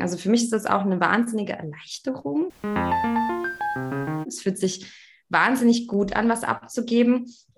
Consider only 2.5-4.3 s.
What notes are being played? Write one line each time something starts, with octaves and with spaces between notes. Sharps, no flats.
G#3
F2
A5
A#3
A5
F4
G6
G#5
C3
C#3
D#3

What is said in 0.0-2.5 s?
Also für mich ist das auch eine wahnsinnige Erleichterung.